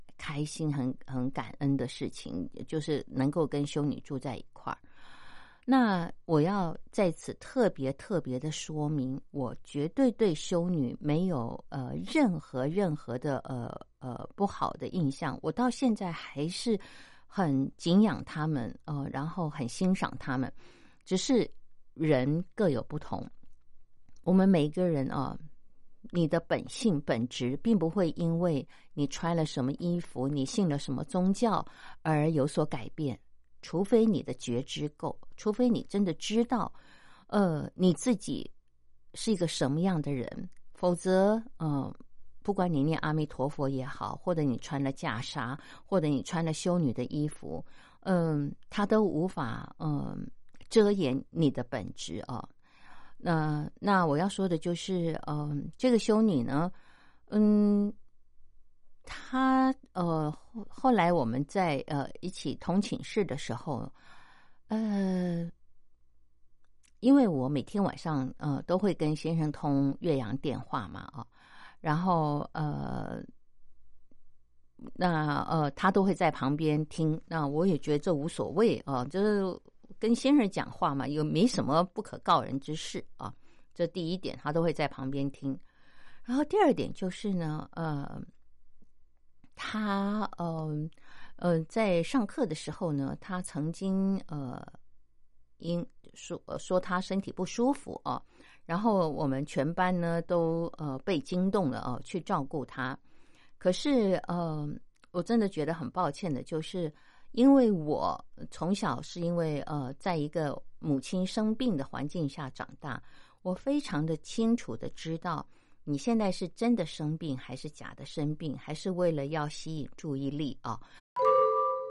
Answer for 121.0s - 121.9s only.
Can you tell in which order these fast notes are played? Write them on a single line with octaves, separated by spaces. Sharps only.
B5 C5 A4 D6 B4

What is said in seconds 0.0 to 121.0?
开心、很很感恩的事情，就是能够跟修女住在一块儿。那我要在此特别特别的说明，我绝对对修女没有呃任何任何的呃呃不好的印象，我到现在还是很敬仰他们呃，然后很欣赏他们。只是人各有不同，我们每一个人啊，你的本性本质并不会因为你穿了什么衣服，你信了什么宗教而有所改变。除非你的觉知够，除非你真的知道，呃，你自己是一个什么样的人，否则，嗯，不管你念阿弥陀佛也好，或者你穿了袈裟，或者你穿了修女的衣服，嗯，他都无法，嗯，遮掩你的本质啊。那那我要说的就是，嗯，这个修女呢，嗯。他呃后后来我们在呃一起同寝室的时候，呃，因为我每天晚上呃都会跟先生通岳阳电话嘛啊，然后呃，那呃他都会在旁边听，那我也觉得这无所谓啊，就是跟先生讲话嘛，又没什么不可告人之事啊，这第一点他都会在旁边听，然后第二点就是呢呃。他呃呃，在上课的时候呢，他曾经呃，因说说他身体不舒服啊，然后我们全班呢都呃被惊动了啊，去照顾他。可是呃，我真的觉得很抱歉的，就是因为我从小是因为呃，在一个母亲生病的环境下长大，我非常的清楚的知道。你现在是真的生病，还是假的生病，还是为了要吸引注意力啊？